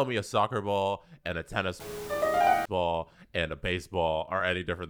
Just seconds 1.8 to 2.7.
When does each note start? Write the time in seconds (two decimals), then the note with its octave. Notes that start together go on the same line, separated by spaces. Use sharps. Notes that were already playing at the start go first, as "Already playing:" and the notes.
Already playing: A2 E3 G#3
2.10 D5
2.22 D#5
2.34 F5
2.41 G5
2.47 F#5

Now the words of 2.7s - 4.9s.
ball and a baseball are any different